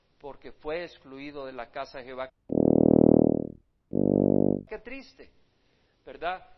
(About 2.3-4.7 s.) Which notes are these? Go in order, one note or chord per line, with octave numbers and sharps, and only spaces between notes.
D#1
G1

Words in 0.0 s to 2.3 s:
porque fue excluido de la casa de Jehová.